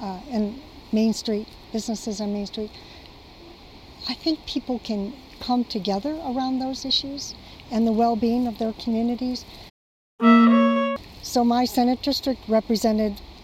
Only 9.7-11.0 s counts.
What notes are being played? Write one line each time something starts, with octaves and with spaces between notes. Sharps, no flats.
A#3 E5
C#5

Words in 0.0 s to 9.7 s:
uh, and Main Street, businesses on Main Street. I think people can come together around those issues and the well being of their communities